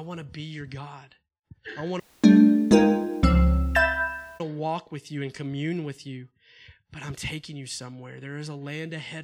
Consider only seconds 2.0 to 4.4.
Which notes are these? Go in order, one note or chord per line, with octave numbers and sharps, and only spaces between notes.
G3 A3 D4
G#3 D#4 F4 A#4 G5
C#2 F3 C4 E6
E5 B5 G6 A6 E7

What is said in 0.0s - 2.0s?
want to be your God. I want